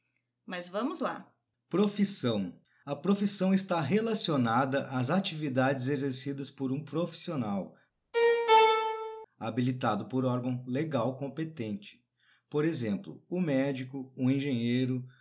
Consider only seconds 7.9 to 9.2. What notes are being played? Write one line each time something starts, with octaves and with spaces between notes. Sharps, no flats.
A#4
A4